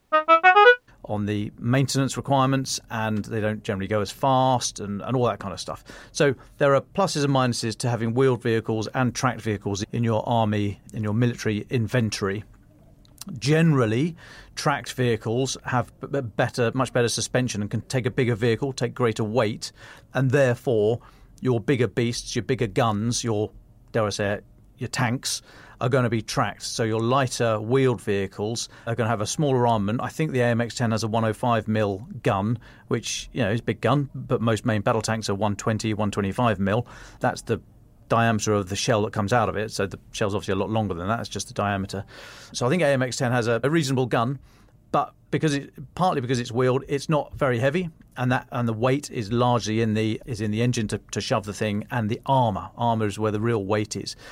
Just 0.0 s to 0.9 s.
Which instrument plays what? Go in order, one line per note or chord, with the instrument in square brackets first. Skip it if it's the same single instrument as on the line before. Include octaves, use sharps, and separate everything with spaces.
[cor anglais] D#4
E4
F#4
G#4
B4